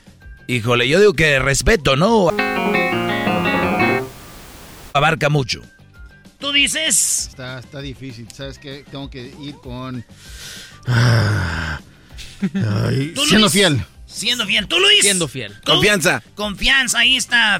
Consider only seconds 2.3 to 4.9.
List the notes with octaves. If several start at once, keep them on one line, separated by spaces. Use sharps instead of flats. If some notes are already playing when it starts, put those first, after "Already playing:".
Already playing: G#3
C4 F#4
F#3 A#3
G#3
F3 C4 F#4
A#2 F3
G#3 C#4
G#2 F3
F2
F#2 G#3 C#4
F2
F#2 F3
G#2
A#2 C4 F#4
C3